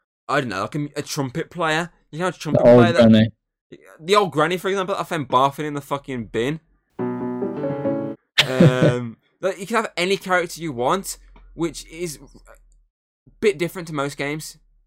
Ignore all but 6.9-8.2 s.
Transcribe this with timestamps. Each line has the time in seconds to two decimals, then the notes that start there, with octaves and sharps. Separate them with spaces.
6.99 B2 F#3
7.21 B2
7.42 E3 G3
7.57 D3
7.63 C#4
7.70 C#3
7.84 A2 C#4